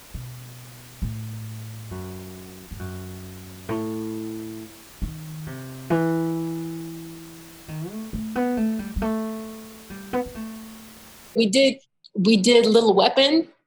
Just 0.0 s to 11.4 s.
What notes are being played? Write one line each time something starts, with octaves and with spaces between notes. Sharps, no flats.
B2
A2
F#2
G2
F#2
A2
D#3
C3
E3
D#3
A3
A3
B3
A3
G3
G3
A3
G3
B3
B3
A3